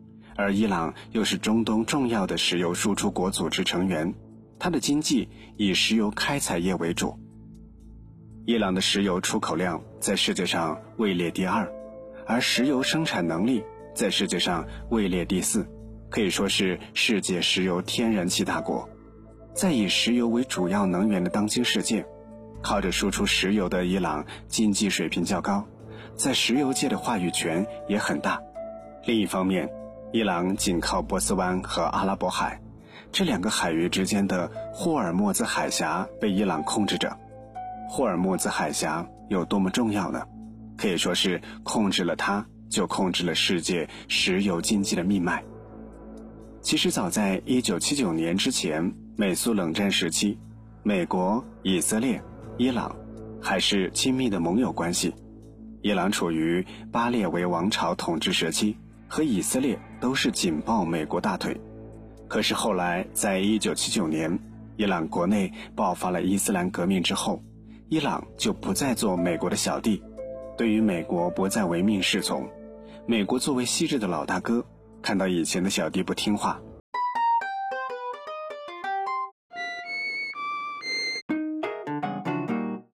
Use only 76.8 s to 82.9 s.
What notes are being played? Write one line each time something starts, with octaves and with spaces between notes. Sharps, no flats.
B5
A#5
G5
C5
B4
D5
D#5
D5
F4
G4
C6
F5 B6
C#7
D6
C7
D#4
F#4 G#4 A#4 D#5 E5
D3
E2 G2 C#3 G#3 G#4 F#5
C#3 E3 F3 D4 F#4
A#2 G3 A#3 D#4 F#4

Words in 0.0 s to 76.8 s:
而伊朗又是中东重要的石油输出国组织成员，它的经济以石油开采业为主。伊朗的石油出口量在世界上位列第二，而石油生产能力。在世界上位列第四，可以说是世界石油天然气大国。在以石油为主要能源的当今世界，靠着输出石油的伊朗经济水平较高，在石油界的话语权也很大。另一方面，伊朗紧靠波斯湾和阿拉伯海，这两个海域之间的霍尔木兹海峡被伊朗控制着。霍尔木兹海峡有多么重要呢？可以说是控制了它。就控制了世界石油经济的命脉。其实早在一九七九年之前，美苏冷战时期，美国、以色列、伊朗还是亲密的盟友关系。伊朗处于巴列维王朝统治时期，和以色列都是紧抱美国大腿。可是后来，在一九七九年，伊朗国内爆发了伊斯兰革命之后，伊朗就不再做美国的小弟，对于美国不再唯命是从。美国作为昔日的老大哥，看到以前的小弟不听话，